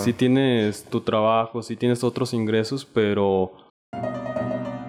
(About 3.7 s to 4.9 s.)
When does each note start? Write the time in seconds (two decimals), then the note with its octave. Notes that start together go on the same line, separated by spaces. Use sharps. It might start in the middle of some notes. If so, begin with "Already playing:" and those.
3.93 C2 B2 F5
4.03 D#5
4.14 D5
4.26 D#5
4.36 C2 B2 D#5
4.51 D#5
4.65 D5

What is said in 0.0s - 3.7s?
sí tienes tu trabajo, sí tienes otros ingresos, pero